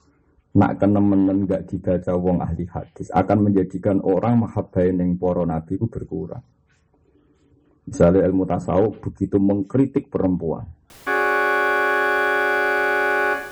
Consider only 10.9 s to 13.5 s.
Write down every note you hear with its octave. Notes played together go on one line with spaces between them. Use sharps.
C#4 F#4 G#4 D5